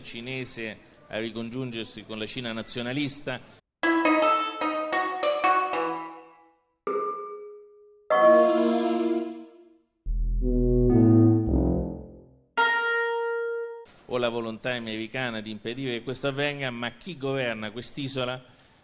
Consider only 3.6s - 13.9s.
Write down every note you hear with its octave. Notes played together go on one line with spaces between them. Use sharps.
E4
D#4
A4
D#4
F#4
D5
F#4
E3
G#4
A#3 E4 F4 D#5 F#5 C#6
E1
B2
A2 B3
F1 C2
A#4